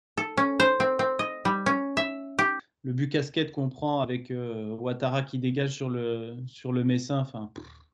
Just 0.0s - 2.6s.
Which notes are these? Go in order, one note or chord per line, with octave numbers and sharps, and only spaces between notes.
A4
C#4
C5
C4
C4
D#5
G3
C#4
E5
G4